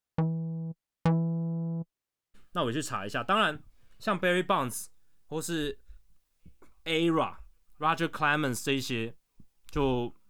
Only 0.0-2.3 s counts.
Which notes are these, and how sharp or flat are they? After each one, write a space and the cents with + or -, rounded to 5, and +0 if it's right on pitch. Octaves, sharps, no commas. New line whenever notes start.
E3 -15
E3 +10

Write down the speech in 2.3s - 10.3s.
那我去查一下。当然，像 Barry Bonds 或是 Ara、Roger Clemens 这些，就